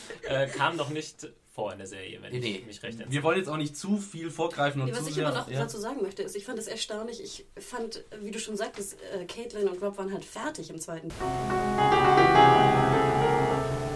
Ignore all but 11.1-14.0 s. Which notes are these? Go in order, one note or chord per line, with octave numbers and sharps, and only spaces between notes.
C3 F#4
G#3
F#4
G#3
C#2 G#4
G4
C#2
F#4
E3 G4
C3 G#4
C#2
C3
C3 A4
C#2
A#4
C3
C3 A4
D2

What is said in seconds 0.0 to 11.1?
Äh, kam noch nicht vor in der Serie, wenn nee, ich mich recht entsinne. Wir wollen jetzt auch nicht zu viel vorgreifen und ja, was zu ich aber noch ja. dazu sagen möchte, ist, ich fand es erstaunlich. Ich fand, wie du schon sagtest, äh, Caitlin und Rob waren halt fertig im zweiten